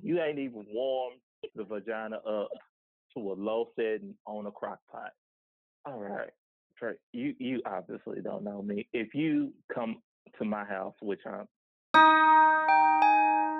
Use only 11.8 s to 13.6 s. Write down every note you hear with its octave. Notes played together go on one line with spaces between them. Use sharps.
D#4 D#6
G5
G#5